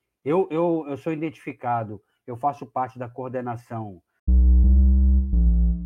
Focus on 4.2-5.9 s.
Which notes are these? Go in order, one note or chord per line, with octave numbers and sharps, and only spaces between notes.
B1
C2
A#1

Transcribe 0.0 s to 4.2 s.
Eu, eu, eu sou identificado, eu faço parte da coordenação